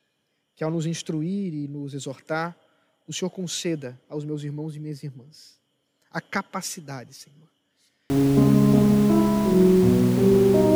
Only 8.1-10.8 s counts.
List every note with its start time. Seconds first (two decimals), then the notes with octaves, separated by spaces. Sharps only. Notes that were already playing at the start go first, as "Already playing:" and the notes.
Already playing: C#3
8.37 G#3
8.73 G#3
9.09 E4
9.45 F#3
9.82 B2
10.17 G3
10.54 D#4